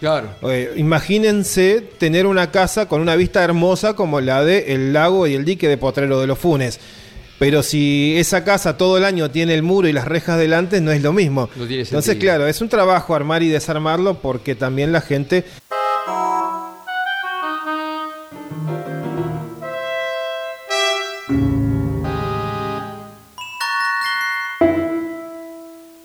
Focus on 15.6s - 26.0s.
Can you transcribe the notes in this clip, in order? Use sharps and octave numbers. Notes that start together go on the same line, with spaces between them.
G#4 C5 D#5 E5
F#3 E4 E6
F#5
G5
F#4
D#4
D#4
D4 D#4 A4
D#3 A4
F4 G4 A#4 C5 D5 E5
A#3 C#4 C5 G6
A#3 C4 E4 F#4 A#4
D#1 E4 F4 A#4 E5 A#5
C5 E5
F#4 G4 E5
A1 D#2 C#3
G#3 G4 D#5
B5 E7
A#5 C#6 F#6 A6 A#6
F#6 A#6
F#6 A#6 C7 G7
C7
E4